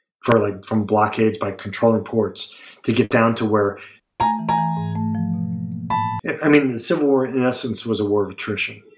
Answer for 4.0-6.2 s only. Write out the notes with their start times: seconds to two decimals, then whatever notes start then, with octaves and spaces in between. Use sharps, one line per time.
4.20 A3 G#5 A#5
4.39 E3
4.49 G#5 A#5
4.58 E3
4.77 G#2
4.95 A3
5.15 F3
5.34 B2
5.53 A#3
5.72 A#3
5.90 A2 A5 B5